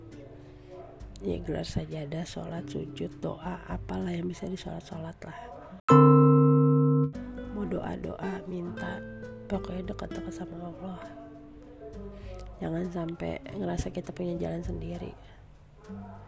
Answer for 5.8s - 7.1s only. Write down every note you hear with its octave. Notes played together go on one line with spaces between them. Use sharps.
D3 C4 A#4 C6 E6